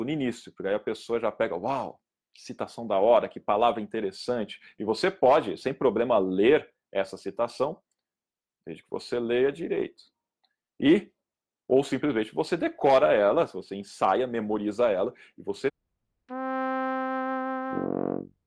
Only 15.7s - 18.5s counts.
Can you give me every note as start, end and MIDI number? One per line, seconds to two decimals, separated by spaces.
16.31 17.87 60
17.71 18.19 30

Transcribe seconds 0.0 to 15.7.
no início, porque aí a pessoa já pega, uau, que citação da hora, que palavra interessante. E você pode, sem problema, ler essa citação, desde que você leia direito. E, ou simplesmente você decora ela, você ensaia, memoriza ela e você